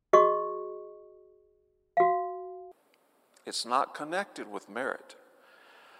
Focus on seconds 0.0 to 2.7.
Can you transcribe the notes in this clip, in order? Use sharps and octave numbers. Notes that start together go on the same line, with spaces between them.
F#4 G#4 D#5 C#6
F#4 F5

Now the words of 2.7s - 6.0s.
It's not connected with merit.